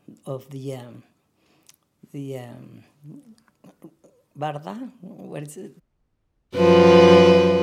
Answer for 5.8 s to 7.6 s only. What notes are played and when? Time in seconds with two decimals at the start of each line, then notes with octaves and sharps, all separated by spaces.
6.57 F#2 F3 B4